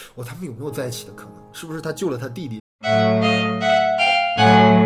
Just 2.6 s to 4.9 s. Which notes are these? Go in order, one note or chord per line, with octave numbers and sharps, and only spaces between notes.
A2 F#3 E5 F#5
D#5 F5
E5 F#5
F5 G5
A2 F#3 F#5 G#5